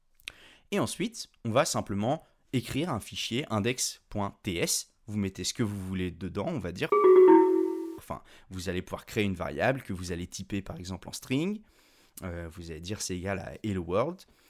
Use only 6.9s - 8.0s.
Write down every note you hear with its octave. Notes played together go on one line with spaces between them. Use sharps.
G#4
F#4
F#4
E4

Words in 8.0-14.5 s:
Enfin, vous allez pouvoir créer une variable que vous allez typer par exemple en string. Euh, vous allez dire c'est égal à hello world.